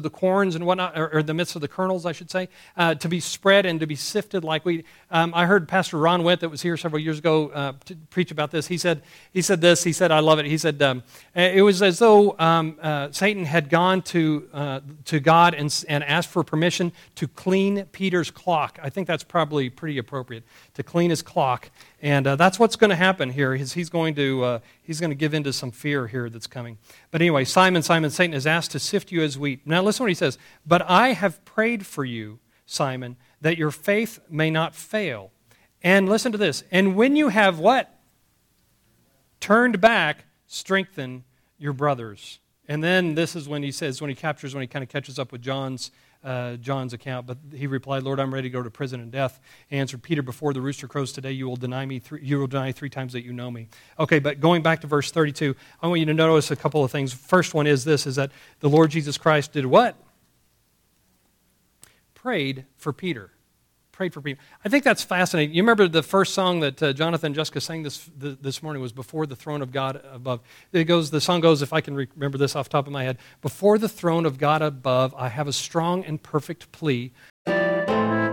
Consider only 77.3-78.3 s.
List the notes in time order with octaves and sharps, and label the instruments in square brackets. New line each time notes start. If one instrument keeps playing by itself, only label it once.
[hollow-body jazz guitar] F3 G3 E4 [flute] D5
[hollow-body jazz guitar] A2 A3 [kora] E3 G#3 C4 [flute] A4
[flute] E4